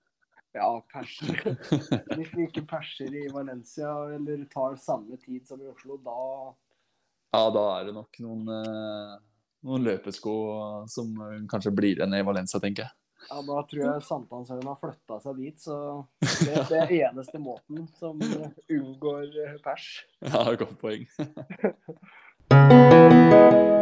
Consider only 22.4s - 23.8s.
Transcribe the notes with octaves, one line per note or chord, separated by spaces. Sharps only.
C#3
B3
E3
B3
G#3
G#3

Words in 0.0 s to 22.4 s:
Ja, perser. Hvis vi ikke perser i Valencia eller tar samme tid som i Oslo, da Ja, da er det nok noen, eh, noen løpesko som kanskje blir igjen i Valencia, tenker jeg. Ja, da tror jeg Sankthanshaugen har flytta seg dit, så det, det er eneste måten som unngår eh, pers. Ja, godt poeng.